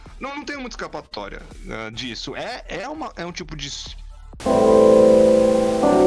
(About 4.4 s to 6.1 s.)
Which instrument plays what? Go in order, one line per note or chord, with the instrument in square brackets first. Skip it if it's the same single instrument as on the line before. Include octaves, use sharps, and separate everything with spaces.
[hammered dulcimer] A2 E3 G3 C4
C3 F#3 D4